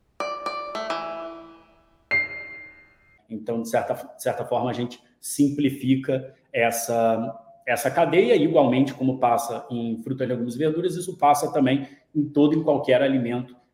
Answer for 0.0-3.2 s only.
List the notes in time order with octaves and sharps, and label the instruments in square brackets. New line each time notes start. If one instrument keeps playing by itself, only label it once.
[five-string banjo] D5
D5
A3
E3
[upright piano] C7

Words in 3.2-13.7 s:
Então de certa, de certa forma a gente simplifica essa essa cadeia, igualmente como passa em frutas, legumes e verduras, isso passa também em todo e qualquer alimento